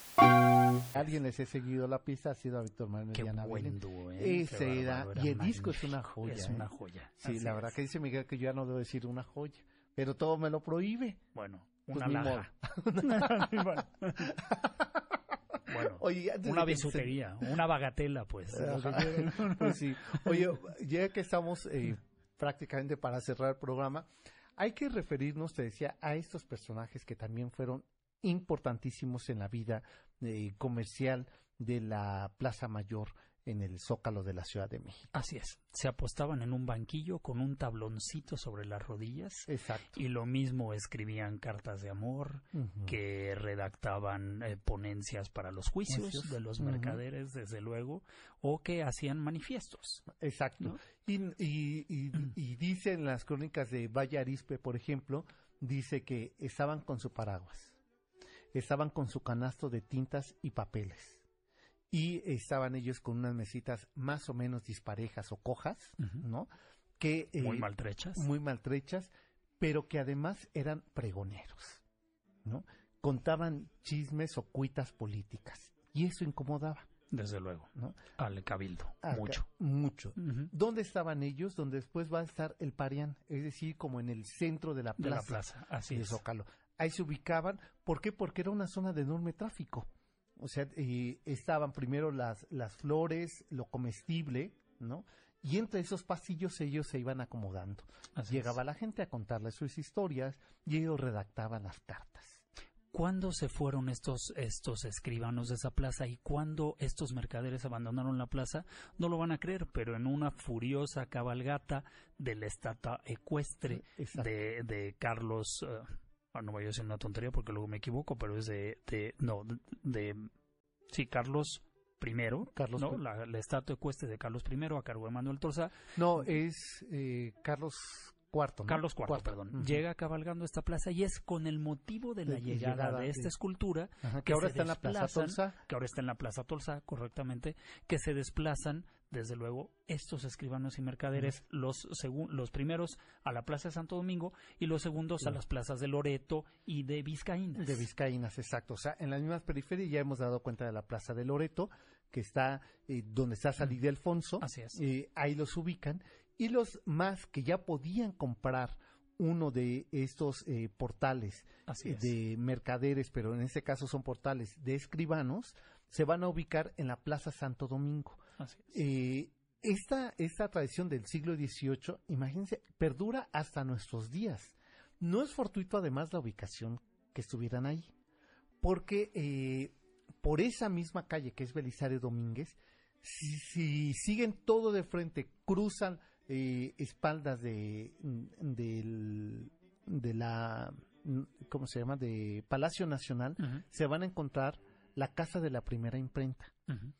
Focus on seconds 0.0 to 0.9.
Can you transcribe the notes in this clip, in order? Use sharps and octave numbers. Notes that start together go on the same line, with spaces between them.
B2 F5 G5 C#6